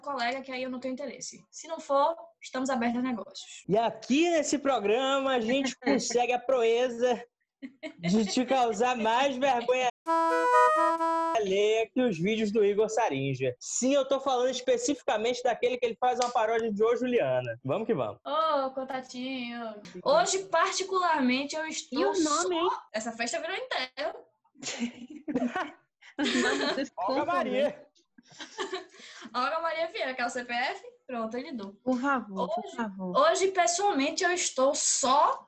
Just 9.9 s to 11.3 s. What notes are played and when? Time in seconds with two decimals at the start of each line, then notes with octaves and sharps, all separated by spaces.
10.07 E4
10.31 B4
10.53 D#5
10.77 E4
10.99 E4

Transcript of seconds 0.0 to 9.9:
colega, que aí eu não tenho interesse. Se não for, estamos abertos a negócios. E aqui nesse programa a gente consegue a proeza de te causar mais vergonha